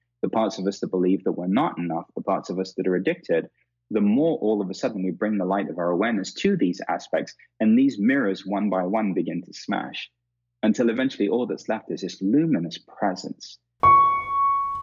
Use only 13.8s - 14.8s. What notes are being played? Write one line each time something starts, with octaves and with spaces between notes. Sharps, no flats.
C#6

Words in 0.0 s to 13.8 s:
the parts of us that believe that we're not enough, the parts of us that are addicted, the more all of a sudden we bring the light of our awareness to these aspects, and these mirrors one by one begin to smash until eventually all that's left is this luminous presence,